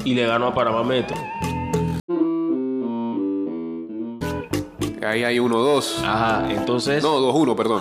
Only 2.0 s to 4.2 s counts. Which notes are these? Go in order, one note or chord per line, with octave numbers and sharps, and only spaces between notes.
F3
E3
C3
A#2
G2
E2
A2
A#2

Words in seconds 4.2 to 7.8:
Ahí hay 1-2. Ajá, entonces. No, 2-1, perdón.